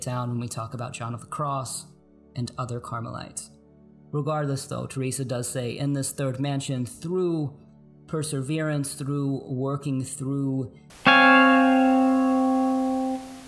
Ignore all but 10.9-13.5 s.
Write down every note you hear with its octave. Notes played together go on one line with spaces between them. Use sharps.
C4 C#5 F5 G#5